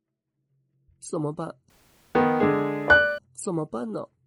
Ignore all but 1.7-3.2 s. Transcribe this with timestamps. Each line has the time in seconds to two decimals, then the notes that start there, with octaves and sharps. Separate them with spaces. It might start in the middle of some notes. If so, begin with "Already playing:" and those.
2.15 D#3 B3
2.40 D3 G#3 G#4
2.88 D5 F#6